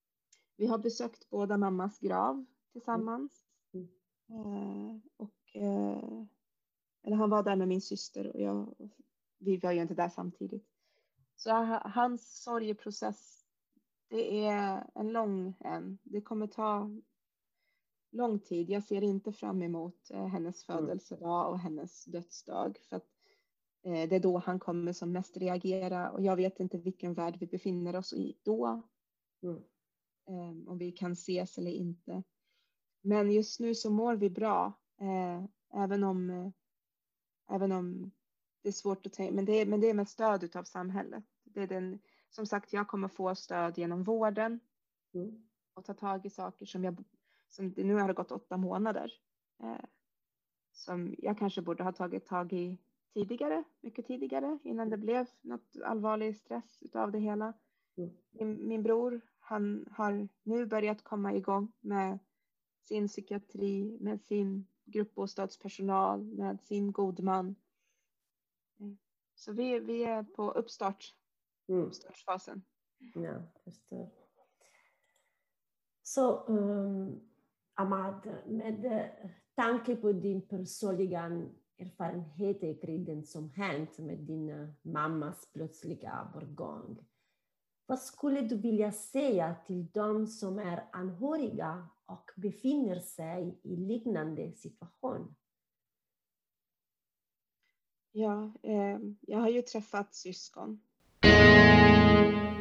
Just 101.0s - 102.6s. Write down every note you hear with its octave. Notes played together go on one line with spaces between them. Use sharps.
E2 A2 G#3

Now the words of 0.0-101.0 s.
Vi har besökt båda mammas grav tillsammans. Mm. Eh, och, eh, eller han var där med min syster och jag. Vi var ju inte där samtidigt. Så hans sorgeprocess, det är en lång en. Det kommer ta lång tid. Jag ser inte fram emot eh, hennes mm. födelsedag och hennes dödsdag. För det är då han kommer som mest reagera och jag vet inte vilken värld vi befinner oss i då. Mm. Ehm, om vi kan ses eller inte. Men just nu så mår vi bra, eh, även om, eh, även om det är svårt att tänka, men det är, men det är med stöd av samhället. Det är den, som sagt, jag kommer få stöd genom vården mm. och ta tag i saker som jag, som det nu har gått åtta månader, eh, som jag kanske borde ha tagit tag i tidigare, mycket tidigare, innan det blev något allvarlig stress av det hela. Mm. Min, min bror han har nu börjat komma igång med sin psykiatri, med sin gruppbostadspersonal, med sin god man. Så vi, vi är på uppstart, mm. uppstartsfasen. Ja, förstår. Så um, Ahmad, med tanke på din personliga erfarenhet kring det som hänt med din mammas plötsliga bortgång, vad skulle du vilja säga till de som är anhöriga och befinner sig i liknande situation? Ja, eh, jag har ju träffat syskon